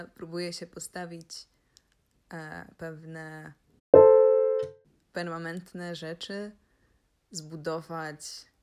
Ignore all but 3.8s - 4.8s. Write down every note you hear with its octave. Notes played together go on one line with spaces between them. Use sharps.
A4 C5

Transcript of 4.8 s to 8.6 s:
permanentne rzeczy, zbudować